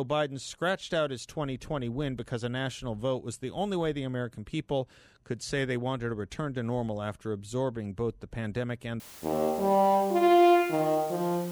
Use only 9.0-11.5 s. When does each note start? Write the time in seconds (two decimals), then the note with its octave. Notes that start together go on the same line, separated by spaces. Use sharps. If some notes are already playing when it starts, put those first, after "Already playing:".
9.23 D#2
9.59 G3
10.11 F4
10.70 D#3
11.10 F3